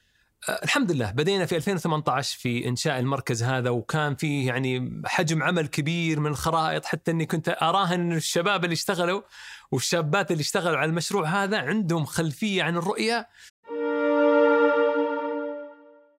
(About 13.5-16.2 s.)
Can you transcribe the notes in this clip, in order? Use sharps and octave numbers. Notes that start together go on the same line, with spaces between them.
D4 A#4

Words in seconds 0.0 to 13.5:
آه، الحمد لله بدينا في 2018 في إنشاء المركز هذا وكان فيه يعني حجم عمل كبير من الخرائط حتى إني كنت أراهن الشباب اللي اشتغلوا والشابات اللي اشتغلوا على المشروع هذا عندهم خلفية عن الرؤية